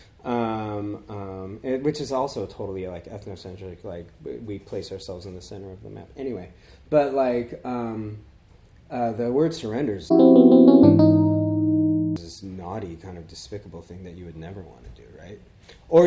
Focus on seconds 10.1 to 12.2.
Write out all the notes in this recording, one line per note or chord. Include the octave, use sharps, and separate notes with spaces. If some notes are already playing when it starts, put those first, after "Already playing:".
Already playing: F3 C#4 E4 F#4 G4
C4
B3
C4
C#4
G#2 E3 D4
D#4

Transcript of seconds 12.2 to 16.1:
is naughty, kind of despicable thing that you would never want to do, right? Or